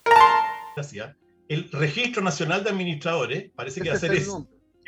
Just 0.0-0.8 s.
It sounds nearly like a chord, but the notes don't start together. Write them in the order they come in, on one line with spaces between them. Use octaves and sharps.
A#4 A#5 A5 C6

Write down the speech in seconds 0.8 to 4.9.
así. ¿ah? el Registro Nacional de Administradores parece que va a ser eso.